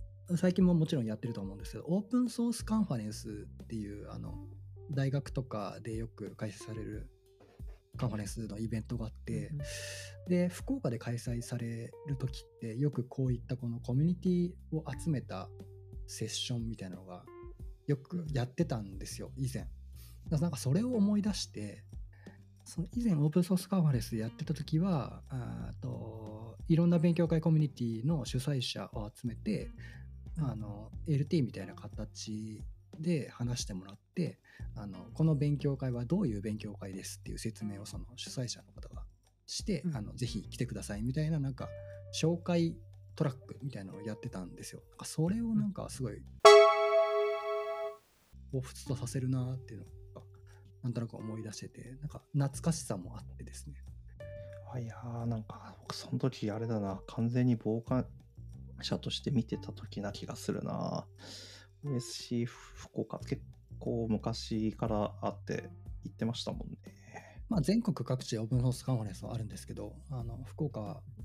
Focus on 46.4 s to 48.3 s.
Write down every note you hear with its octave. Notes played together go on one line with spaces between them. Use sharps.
G#4 E5 C#6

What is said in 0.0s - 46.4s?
最近ももちろんやってると思うんですけど、オープンソースカンファレンスっていう、あの、大学とかでよく開催されるカンファレンスのイベントがあって、で、福岡で開催される時って、よくこういったこのコミュニティを集めたセッションみたいなのが、よくやってたんですよ、以前。なんかそれを思い出して、その以前オープンソースカンファレンスでやってた時はあーといろんな勉強会コミュニティの主催者を集めて あの LT みたいな形 で話してもらってあのこの勉強会はどういう勉強会ですっていう説明をその主催者の方がして、うんあのぜひ来てくださいみたいななんか紹介トラックみたいなのをやってたんですよ。なんかそれをなんかすごい